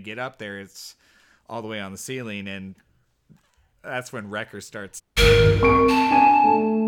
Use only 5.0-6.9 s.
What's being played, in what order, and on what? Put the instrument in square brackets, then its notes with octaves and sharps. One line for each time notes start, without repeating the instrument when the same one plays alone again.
[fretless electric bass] G#1 D#2 D#3 [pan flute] A#4
[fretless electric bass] A#1 G2 A#2
[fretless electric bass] C4 [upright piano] C#6 D7
[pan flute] A5
[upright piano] D4 G#5 D#7
A3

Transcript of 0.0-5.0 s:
get up there? It's all the way on the ceiling, and that's when Wrecker starts